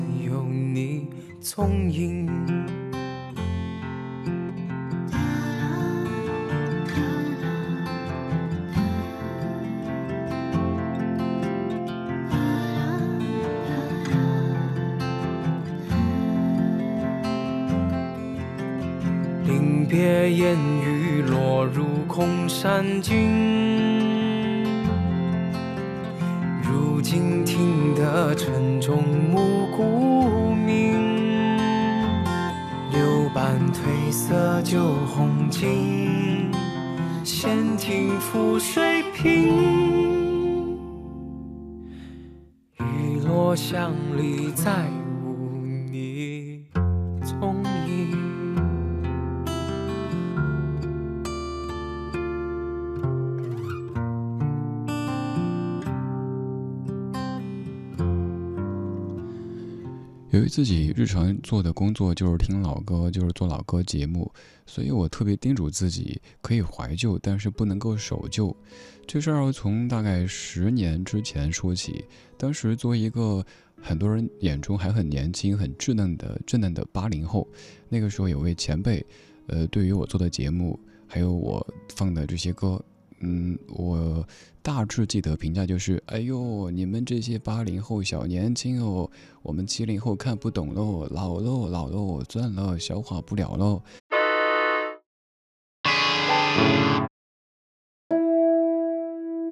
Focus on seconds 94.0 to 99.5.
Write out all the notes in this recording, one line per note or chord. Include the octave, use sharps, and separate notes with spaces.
D#4 F4 F#4 A4 B4 D#5
D3 G#4 C#6 B6
B4 G5 A5
F#2 A2 C#3
E4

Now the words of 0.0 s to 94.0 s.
有你踪影。山尽，如今听得城中暮鼓鸣，柳瓣褪色旧红巾，闲庭覆水平，雨落巷里再由于自己日常做的工作就是听老歌，就是做老歌节目，所以我特别叮嘱自己可以怀旧，但是不能够守旧。这事儿要从大概十年之前说起。当时作为一个很多人眼中还很年轻、很稚嫩的稚嫩的八零后，那个时候有位前辈，呃，对于我做的节目，还有我放的这些歌。嗯，我大致记得评价就是：哎呦，你们这些八零后小年轻哦，我们七零后看不懂喽，老喽老喽，算了，消化不了喽，